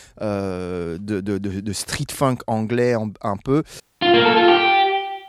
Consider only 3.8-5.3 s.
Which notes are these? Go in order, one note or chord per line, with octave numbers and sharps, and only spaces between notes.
F4
A#3
A4
F4
G4